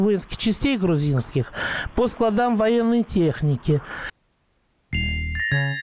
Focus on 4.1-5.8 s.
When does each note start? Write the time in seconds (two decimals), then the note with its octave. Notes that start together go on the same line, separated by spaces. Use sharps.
4.93 D#1 C7 F7
5.35 A6 A#6
5.52 C#3 G#6 A#6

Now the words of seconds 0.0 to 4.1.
воинских частей грузинских, по складам военной техники,